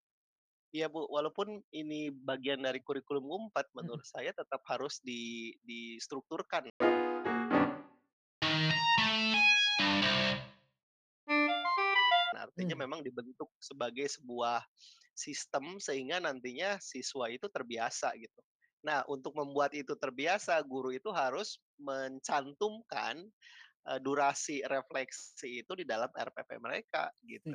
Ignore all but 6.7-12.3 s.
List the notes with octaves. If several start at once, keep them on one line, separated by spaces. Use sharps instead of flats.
B3 D#4 F4 G#4
A#3 F#4 G#4
G2 B2 D#3 B3 C#4 D4
D#3
A#5
A3
G#5
G2
C2
D4
F5
C6
G4
B5
F5